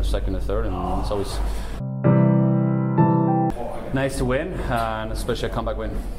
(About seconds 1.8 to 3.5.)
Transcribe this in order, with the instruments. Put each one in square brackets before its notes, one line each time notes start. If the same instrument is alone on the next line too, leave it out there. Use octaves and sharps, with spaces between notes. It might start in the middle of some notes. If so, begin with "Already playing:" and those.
Already playing: [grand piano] C3 G3
C3 E3 G3
C3 E3 G3 A5
G5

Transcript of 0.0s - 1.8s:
the second and third, and it's always